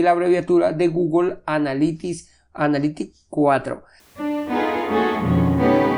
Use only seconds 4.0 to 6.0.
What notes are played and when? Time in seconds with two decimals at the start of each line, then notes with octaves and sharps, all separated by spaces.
4.15 D4
4.50 B3 D#4 F4 G#4 A4
4.92 A3 A#3 C#4 F#4 G#4 A4
5.23 F2 B2 D3 D#3 F3 C#4
5.59 A3 B3 C#4 D#4 E4 G4